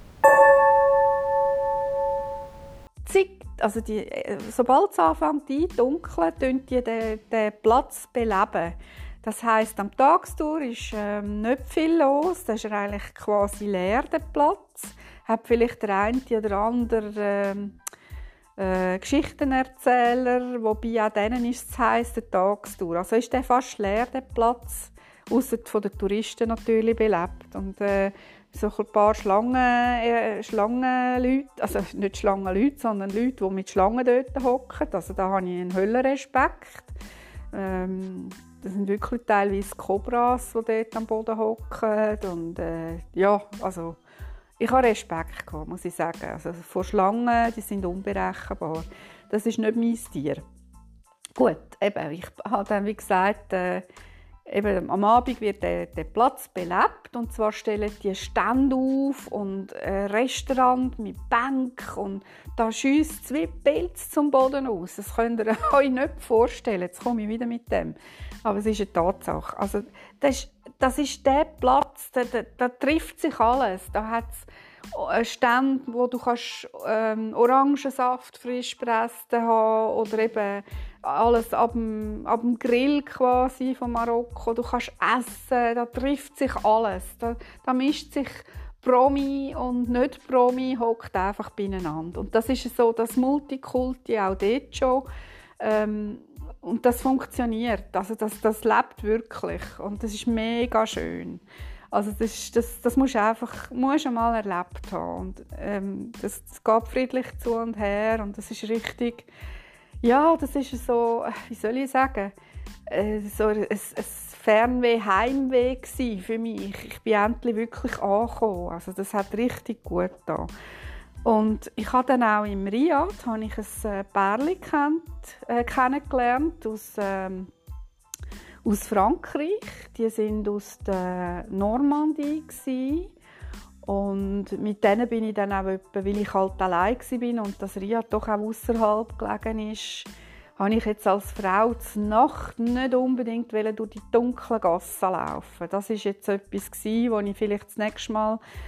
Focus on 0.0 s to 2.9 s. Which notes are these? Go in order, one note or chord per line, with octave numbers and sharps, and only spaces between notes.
C#5 A5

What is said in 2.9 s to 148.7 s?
zig, also die, äh, sobald es anfängt dunkeln, tun die den, den Platz beleben. Das heißt, am Tagstour ist ähm, nicht viel los, da ist eigentlich quasi leer, der Platz. Hat vielleicht der eine oder andere ähm, äh, Geschichtenerzähler, wobei auch denen ist es heiß, der Tagstour. Also ist der fast leer, der Platz, außer von den Touristen natürlich belebt. Und äh, so ein paar Schlangen, äh, Schlangenleute, also nicht Schlangenleute, sondern Leute, die mit Schlangen dort hocken. Also da habe ich einen Höllenrespekt. Ähm, das sind wirklich teilweise Kobras, die dort am Boden hocken. Und äh, ja, also ich habe Respekt gehabt, muss ich sagen. Also vor Schlangen, die sind unberechenbar. Das ist nicht mein Tier. Gut, eben, ich habe dann, wie gesagt, äh, eben, am Abend wird der, der, Platz belebt und zwar stellen die Stände auf und ein Restaurant mit Bank und da schießt zwei Pilze zum Boden aus. Das könnt ihr euch nicht vorstellen. Jetzt komme ich wieder mit dem. Aber es ist eine Tatsache. Also, das ist, das ist der Platz, da, da, da trifft sich alles. Da hat es Stände, wo du kannst, ähm, Orangensaft frisch presst haben oder eben alles ab dem, ab dem Grill quasi von Marokko. Du kannst essen, da trifft sich alles. Da, da mischt sich Promi und nicht Promi hockt einfach beieinander. Und das ist so das Multikulti auch dort schon. Ähm, und das funktioniert. Also das, das lebt wirklich. Und das ist mega schön. Also das, das, das musst du einfach musst einmal erlebt haben. Und, ähm, das, das geht friedlich zu und her und das ist richtig, ja, das ist so, wie soll ich sagen, äh, so ein, ein Fernweh-Heimweh für mich. Ich bin endlich wirklich angekommen. Also das hat richtig gut da. Und ich habe dann auch im Riad habe ich ein äh, Pärchen kennt, äh, kennengelernt aus ähm, aus Frankreich. Die sind aus der Normandie gewesen. Und mit denen bin ich dann auch weil ich halt allein war und das Ria doch auch außerhalb gelegen ist, habe ich jetzt als Frau zur Nacht nicht unbedingt durch die dunklen Gassen laufen. Das ist jetzt etwas gewesen, wo ich vielleicht das nächste Mal